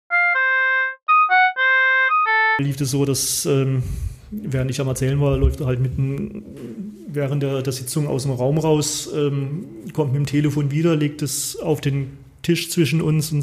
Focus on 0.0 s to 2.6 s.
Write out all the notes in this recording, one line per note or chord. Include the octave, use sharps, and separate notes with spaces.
F5
C5
D#6
F#5
C5
D#6
A4